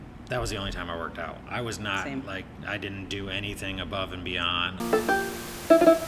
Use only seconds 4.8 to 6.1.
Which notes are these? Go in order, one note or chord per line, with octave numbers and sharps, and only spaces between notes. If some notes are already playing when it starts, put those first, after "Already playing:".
Already playing: F3 A#3
A4
G4
E4
F4
E4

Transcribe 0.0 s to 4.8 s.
That was the only time I worked out. I was not Mm-hmm. Same. like I didn't do anything above and beyond.